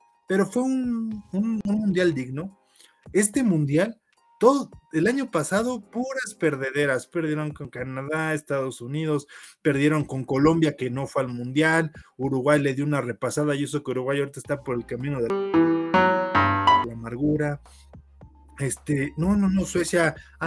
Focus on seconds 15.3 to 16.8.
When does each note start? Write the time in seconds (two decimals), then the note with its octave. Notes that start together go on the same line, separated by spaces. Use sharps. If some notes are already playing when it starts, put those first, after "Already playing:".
Already playing: G3
15.54 E3
15.94 F#3
16.35 G2
16.67 B5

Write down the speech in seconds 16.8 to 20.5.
la amargura. Este, no, no, no, Suecia,